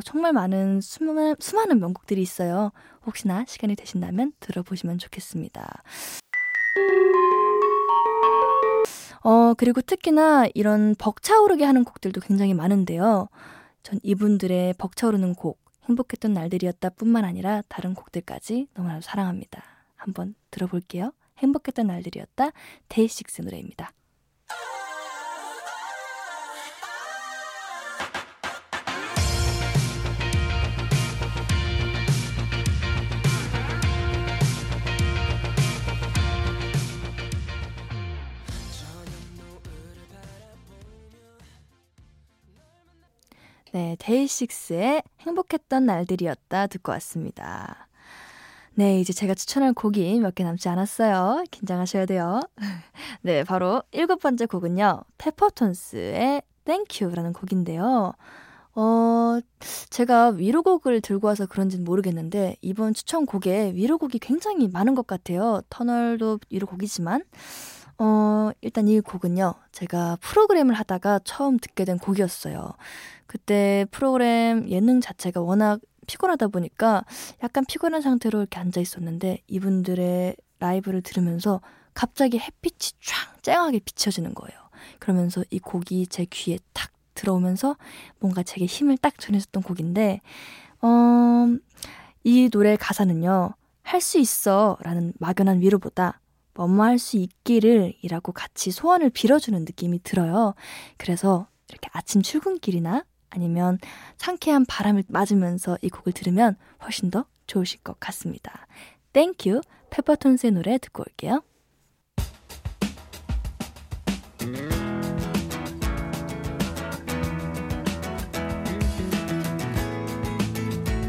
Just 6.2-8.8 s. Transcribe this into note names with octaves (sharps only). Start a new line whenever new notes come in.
B6
A#6
G4
F#4
C6
G#4
C#6
A#5
A4
C#6
C5
A4